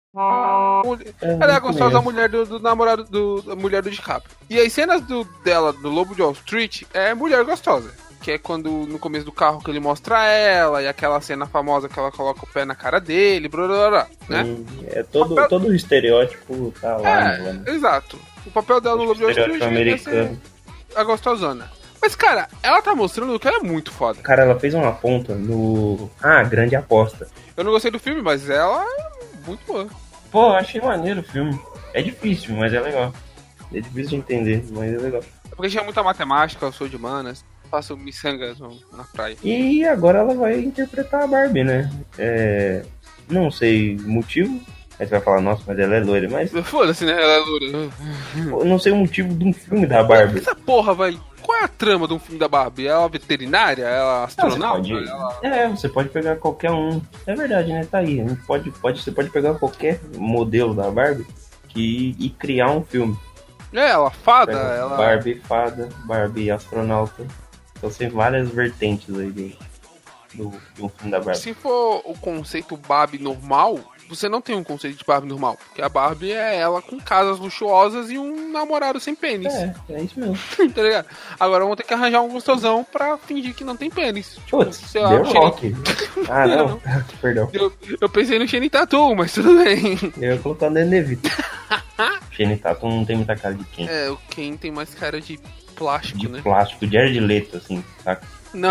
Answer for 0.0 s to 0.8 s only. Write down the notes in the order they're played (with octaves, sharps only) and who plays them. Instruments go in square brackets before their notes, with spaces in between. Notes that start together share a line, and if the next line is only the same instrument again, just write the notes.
[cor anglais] G3
B3
G3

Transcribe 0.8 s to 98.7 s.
mulher. Ela a não gostosa mulher do, do namorado do da mulher do DiCaprio. E as cenas do, dela, do Lobo de Wall Street, é mulher gostosa. Que é quando no começo do carro que ele mostra ela, e aquela cena famosa que ela coloca o pé na cara dele, blá blá blá, né? Hum, É todo, Papel- todo o estereótipo tá lá, É, né? exato. O papel dela no de Wall Street Estereótipo é americano. a gostosona. Mas, cara, ela tá mostrando que ela é muito foda. Cara, ela fez uma ponta no. Ah, grande aposta. Eu não gostei do filme, mas ela é muito boa. Pô, eu achei maneiro o filme. É difícil, mas é legal. É difícil de entender, mas é legal. É porque tinha muita matemática, eu sou de humanas, faço miçanga no- na praia. E agora ela vai interpretar a Barbie, né? É. Não sei o motivo. Aí você vai falar, nossa, mas ela é loira. Mas Foda-se, né? Ela é loura. eu não sei o motivo de um filme da Barbie. Essa porra, vai. Qual é a trama de um filme da Barbie? Ela é veterinária? Ela é Ah, você astronauta? pode, Ela... é, você pode pegar qualquer um. É verdade, né? Tá aí. Pode, pode, você pode pegar qualquer modelo da Barbie que, e criar um filme. É, ela fada, ela. Barbie fada, Barbie astronauta. Então tem várias vertentes aí de, do, de um filme da Barbie. Se for o conceito Barbie normal, você não tem um conceito de Barbie normal. Porque a Barbie é ela com casas luxuosas e um namorado sem pênis. É, é isso mesmo. tá ligado? Agora vamos ter que arranjar um gostosão pra fingir que não tem pênis. Tipo, Putz, sei lá, Shane- Rock. Ah, não. Perdão. Eu, eu pensei no Shane mas tudo bem. Eu ia colocar o Danny DeVito. Shane Tatum não tem muita cara de quem? É, o Ken tem mais cara de plástico, De né? plástico, de Jared Leto, assim, saca? Não,